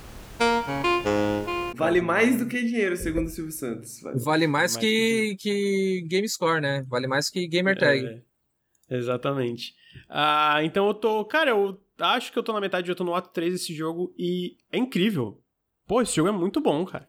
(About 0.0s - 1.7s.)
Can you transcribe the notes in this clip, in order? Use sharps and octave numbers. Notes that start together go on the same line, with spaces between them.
A#3
C#3
F4
G#2
F4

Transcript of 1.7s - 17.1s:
Vale caso. mais do que dinheiro, segundo o Silvio Santos. Vale, vale mais, mais, que, que, que GameScore, né? Vale mais que Gamertag. É. Exatamente. Ah, então eu tô. Cara, eu acho que eu tô na metade, eu tô no ato 3 desse jogo e é incrível. Pô, esse jogo é muito bom, cara.